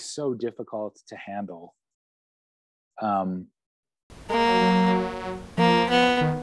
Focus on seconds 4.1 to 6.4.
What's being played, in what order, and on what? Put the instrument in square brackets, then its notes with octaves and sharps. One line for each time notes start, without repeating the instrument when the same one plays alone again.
[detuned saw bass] G#3 [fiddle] A#3
[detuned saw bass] F#3
F#3
[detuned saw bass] F3 [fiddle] A#3
[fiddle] B3
[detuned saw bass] D#3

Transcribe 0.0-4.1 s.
so difficult to handle um